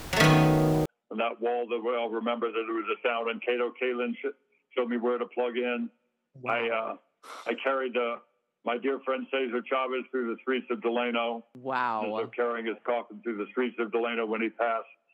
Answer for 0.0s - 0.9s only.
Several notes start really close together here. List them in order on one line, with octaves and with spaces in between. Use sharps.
F#3 A3 D#3 B3